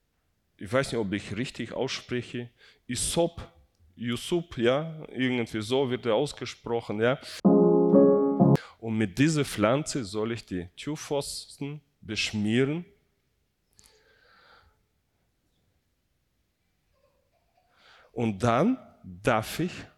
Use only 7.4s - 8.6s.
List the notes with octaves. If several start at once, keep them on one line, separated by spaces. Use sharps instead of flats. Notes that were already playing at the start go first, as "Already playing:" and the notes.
F3 G#3 C#4
G#3 C#4 G#4 C#5
C#3 F3 G#3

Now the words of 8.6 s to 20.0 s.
Und mit dieser Pflanze soll ich die Türpfosten beschmieren. Und dann darf ich